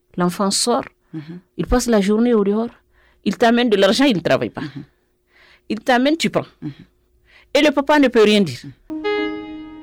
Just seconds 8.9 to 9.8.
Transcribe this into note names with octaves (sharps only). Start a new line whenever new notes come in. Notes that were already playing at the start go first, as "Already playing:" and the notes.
Already playing: D#4
G#4
D#4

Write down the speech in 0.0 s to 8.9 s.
L'enfant sort, il passe la journée au dehors, il t'amène de l'argent, il ne travaille pas. Il t'amène, tu prends. Et le papa ne peut rien dire.